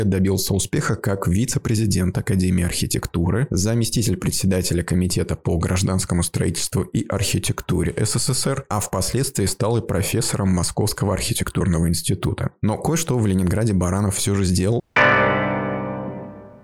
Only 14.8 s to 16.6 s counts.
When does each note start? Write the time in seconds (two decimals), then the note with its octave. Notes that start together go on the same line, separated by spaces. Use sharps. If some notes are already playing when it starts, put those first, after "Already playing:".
14.96 C2 G#2 D3 G3 B3 D5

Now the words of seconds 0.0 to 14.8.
добился успеха как вице-президент Академии архитектуры, заместитель председателя комитета по гражданскому строительству и архитектуре СССР, а впоследствии стал и профессором Московского архитектурного института. Но кое-что в Ленинграде Баранов все же сделал